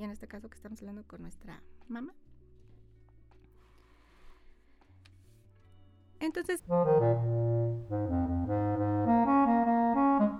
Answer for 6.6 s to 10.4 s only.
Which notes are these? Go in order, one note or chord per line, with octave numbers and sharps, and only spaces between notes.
F3
D#3
A#2
A#2
G#2
F2
F2
G#2
G#2
A#3
C#4
A#3
A#3
C#4
G#3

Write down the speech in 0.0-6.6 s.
en este caso que estamos hablando con nuestra mamá. Entonces,